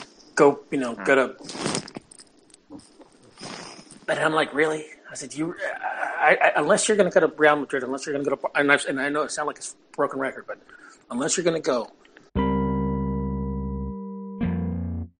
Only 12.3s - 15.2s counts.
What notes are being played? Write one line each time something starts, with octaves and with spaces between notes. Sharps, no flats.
C#2 C#3 G3 C4 A#4 B5
F2 F3 A#3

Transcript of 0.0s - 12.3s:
go you know go to. But I'm like, really? I said, you, I, I, unless you're going to go to Real Madrid, unless you're going to go to, and I, and I know it sounds like a broken record, but unless you're going to go